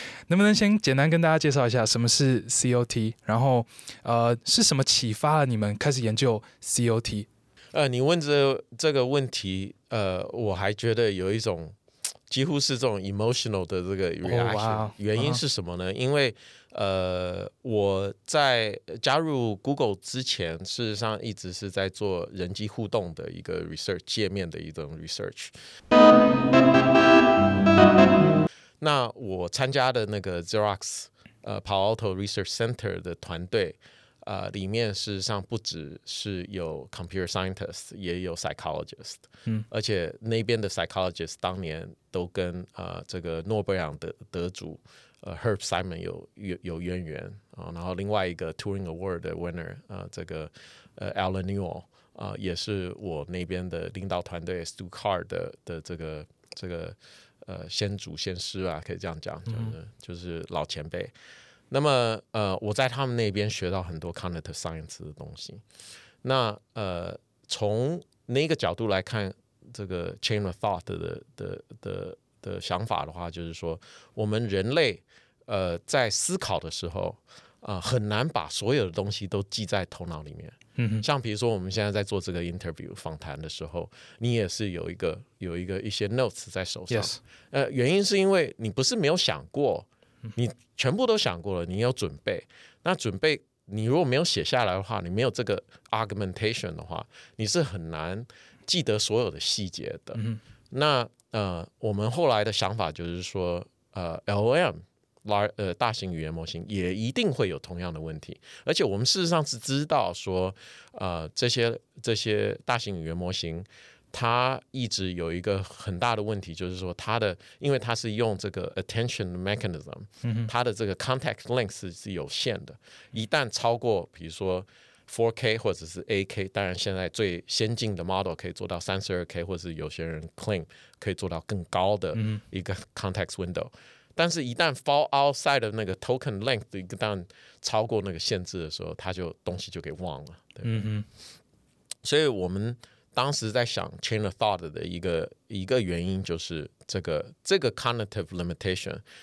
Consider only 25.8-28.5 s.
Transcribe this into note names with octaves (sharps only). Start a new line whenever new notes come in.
A3 B3 D#4
C3
C3
C3 C4 E4
C3 E4 G4
C3 E4 G4
B3
G2
G2
E4
F#3 D#4 F#4
F#3 C4 E4
D#3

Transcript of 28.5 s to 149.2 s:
那我参加的那个 Xerox 呃 Palo Alto Research Center 的团队。啊、呃，里面事实上不只是有 computer scientist，也有 psychologist，嗯，而且那边的 psychologist 当年都跟啊、呃、这个诺贝尔奖得得主 呃 Herb Simon 有有有渊源 啊，然后另外一个 Turing Award 的 winner 啊、呃，这个 呃 Alan Newell 啊，也是我那边的领导团队 Stu Carr 的的这个 这个呃先祖先师啊，可以这样讲，就是就是老前辈。那么，呃，我在他们那边学到很多 cognitive science 的东西。那呃，从那个角度来看，这个 chain of thought 的的的的的想法的话，就是说，我们人类呃在思考的时候，啊、呃，很难把所有的东西都记在头脑里面。嗯，像比如说我们现在在做这个 interview 访谈的时候，你也是有一个有一个一些 notes 在手上。Yes. 呃，原因是因为你不是没有想过，你全部都想过了，你有准备。那准备你如果没有写下来的话，你没有这个 argumentation 的话，你是很难记得所有的细节的。嗯，那呃，我们后来的想法就是说，呃，LLM。large 呃，大型语言模型也一定会有同样的问题，而且我们事实上是知道说，呃，这些这些大型语言模型，它一直有一个很大的问题，就是说它的，因为它是用这个 attention mechanism，它的这个 context length 是有限的，一旦超过，比如说 4K 或者是 8K，当然现在最先进的 model 可以做到 32K，或者是有些人 claim 可以做到更高的 一个 context window。但是，一旦 fall outside 的那个 token length 一旦 超过那个限制的时候，它就东西就给忘了。对，嗯哼。所以我们 当时在想 chain of thought 的一个一个原因，就是这个这个 cognitive limitation